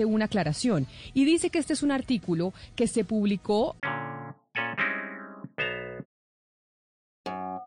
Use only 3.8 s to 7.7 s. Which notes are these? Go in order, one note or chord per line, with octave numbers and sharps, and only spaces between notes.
A#2 D3 C#4
A#2 C#4 A4 F#5 G#5
G3 G#3 C4 C#4 D#4 E4
B1 B3 C5 E5 A5 A#5
F#2